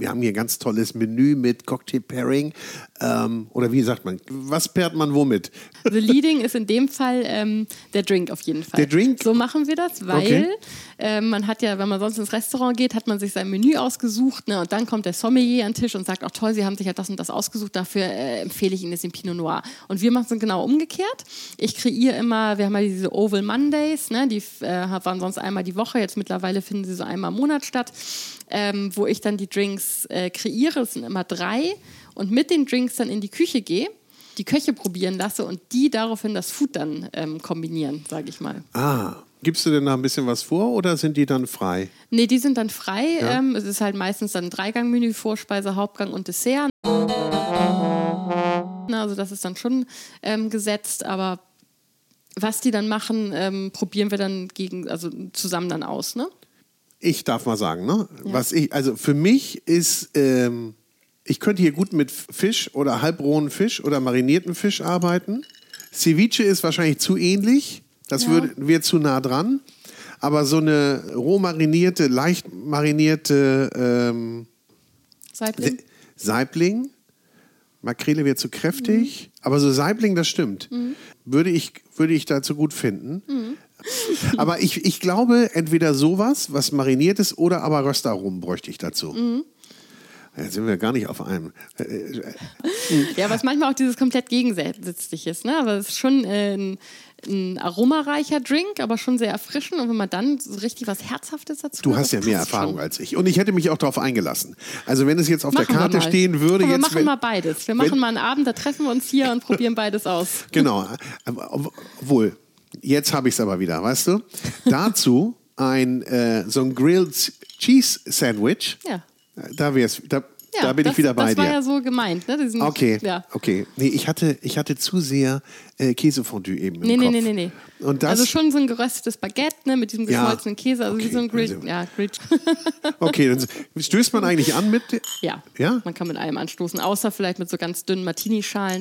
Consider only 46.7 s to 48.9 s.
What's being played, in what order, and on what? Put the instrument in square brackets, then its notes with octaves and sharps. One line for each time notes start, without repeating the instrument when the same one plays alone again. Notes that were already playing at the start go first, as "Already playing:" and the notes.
[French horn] E3 [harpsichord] G#3 A#3
[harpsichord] A3 B3
[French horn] D#3
[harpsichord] G3 A3
[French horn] F3
[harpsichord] F#3 G#3
[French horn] E3
F3